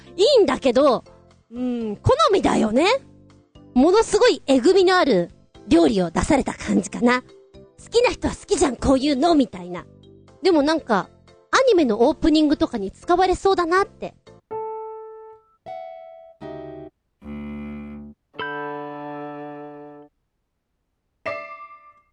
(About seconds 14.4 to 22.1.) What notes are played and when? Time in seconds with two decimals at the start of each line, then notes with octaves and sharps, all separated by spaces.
14.51 A4 A5
15.66 E5 F#5
16.41 D2 C#3 D#4 F#4 G4 E5
17.23 D2
18.39 D3 A4 B5 G6
21.26 D5 E5 D6 C7 E7